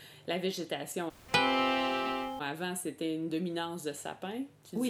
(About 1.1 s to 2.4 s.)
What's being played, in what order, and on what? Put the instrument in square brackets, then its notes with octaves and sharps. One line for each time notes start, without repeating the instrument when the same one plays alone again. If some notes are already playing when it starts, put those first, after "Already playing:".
[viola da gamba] C4 [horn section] F4 G4 E5 [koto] B4 [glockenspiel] G#5 G7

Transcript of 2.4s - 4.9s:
Avant, c'était une dominance de sapins, tu Oui.